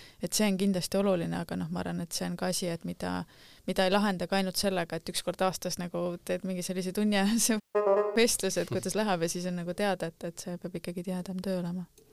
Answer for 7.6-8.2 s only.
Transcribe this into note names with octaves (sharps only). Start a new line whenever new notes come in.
G#3
G3
G#3